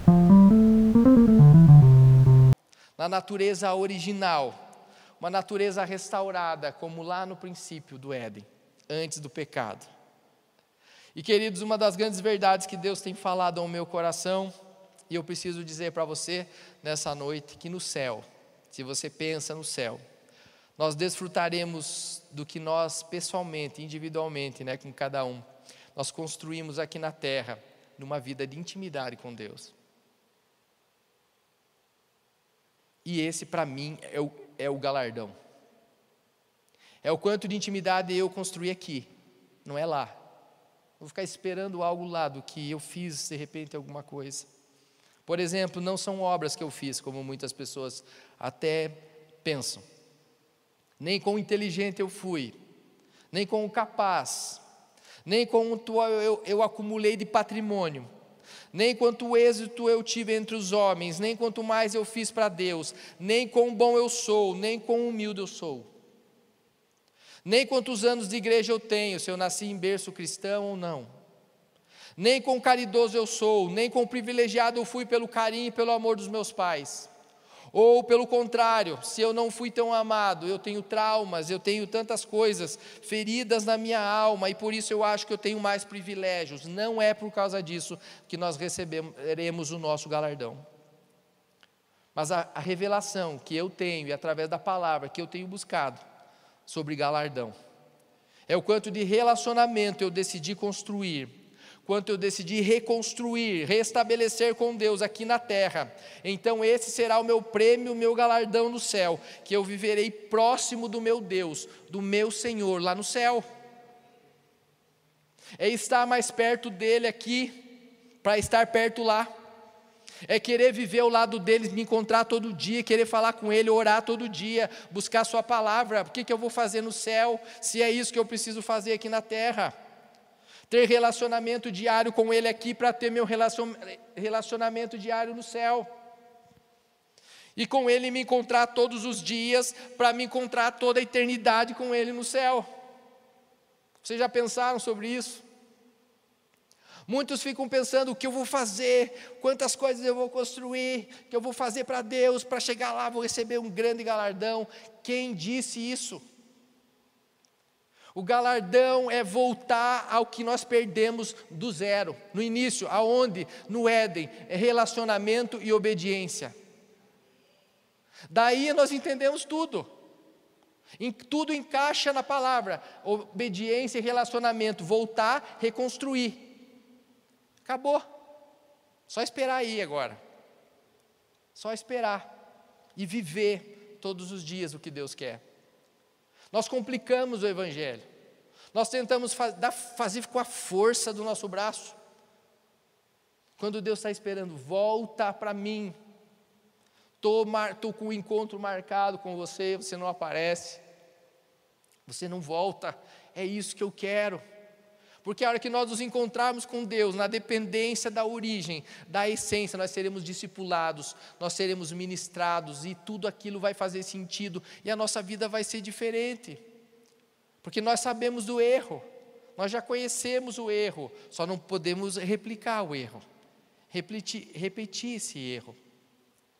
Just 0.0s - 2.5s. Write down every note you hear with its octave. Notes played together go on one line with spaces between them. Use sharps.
F3
G3
A3
A#3
C4
A#3
A3
D3
E3
D3
C3
C3